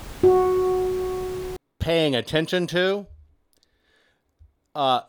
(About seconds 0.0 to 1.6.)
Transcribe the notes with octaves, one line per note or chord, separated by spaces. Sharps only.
F#4